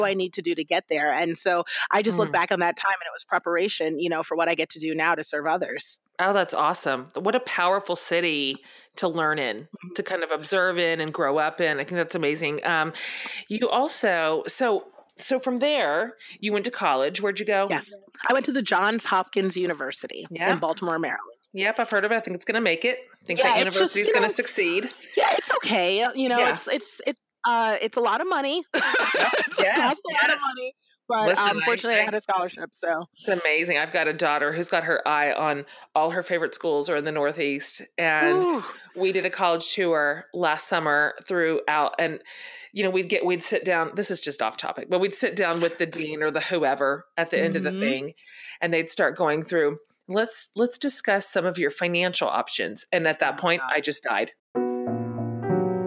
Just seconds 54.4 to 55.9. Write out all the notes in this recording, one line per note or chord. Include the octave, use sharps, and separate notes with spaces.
B3 F#4
A#2
A#2
G4
F#3 F#4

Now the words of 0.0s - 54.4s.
i need to do to get there? And so i just look Mm. back on that time and it was preparation you know for what i get to do now to serve others Oh, that's awesome. What a powerful city to learn in, to kind of observe in and grow up in. I think that's amazing. Um, you also, so, so from there, you went to college. Where'd you go? Yeah. i went to the johns hopkins university Yeah. in baltimore maryland Yep, I've heard of it. I think it's going to make it. I think Yeah, that university is going to succeed. yeah it's okay you know Yeah. it's it's it's Uh, it's a lot of money. it's Yes, a lot of money. But Listen, um, I- I, had a scholarship, so It's amazing. I've got a daughter who's got her eye on all her favorite schools are in the Northeast. And Ooh. we did a college tour last summer throughout and you know we'd get we'd sit down this is just off topic but we'd sit down with the dean or the whoever at the end of the Mhm. thing and they'd start going through let's let's discuss some of your financial options. And at that point i just died.